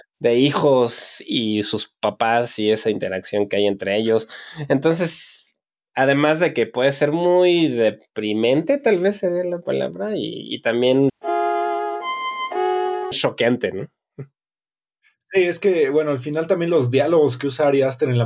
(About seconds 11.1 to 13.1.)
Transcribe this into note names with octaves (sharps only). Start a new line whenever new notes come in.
F4 G#4
C6
F#4 G#4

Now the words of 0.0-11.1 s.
de hijos y sus papás y esa interacción que hay entre ellos. Entonces, además de que puede ser muy deprimente, tal vez sería la palabra, y, y también